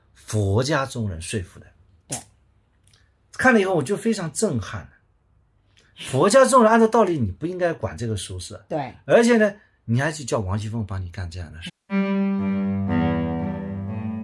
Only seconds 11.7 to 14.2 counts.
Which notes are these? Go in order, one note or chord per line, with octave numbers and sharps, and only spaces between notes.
G3
G2
E2
G2
A2